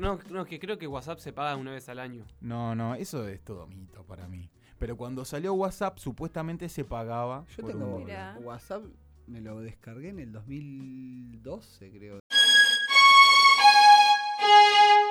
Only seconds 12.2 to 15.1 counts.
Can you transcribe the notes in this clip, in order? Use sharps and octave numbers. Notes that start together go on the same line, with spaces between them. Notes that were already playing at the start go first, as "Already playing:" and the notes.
G#6
C#6
G#5
G#4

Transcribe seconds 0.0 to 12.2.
No, no, que creo que WhatsApp se paga una vez al año. No, no, eso es todo mito para mí. Pero cuando salió WhatsApp, supuestamente se pagaba. Yo por tengo un dólar. WhatsApp, me lo descargué en el 2012, creo.